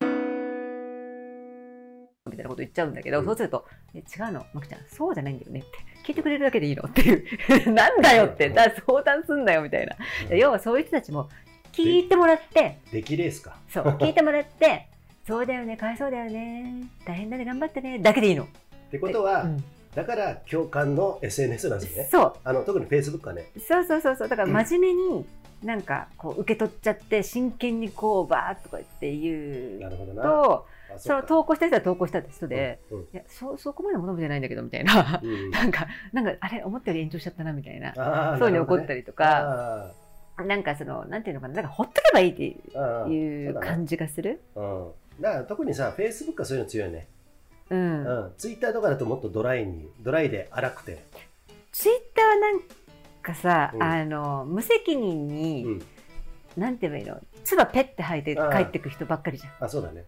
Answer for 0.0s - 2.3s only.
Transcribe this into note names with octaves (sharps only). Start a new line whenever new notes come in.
B3 C#4 D#4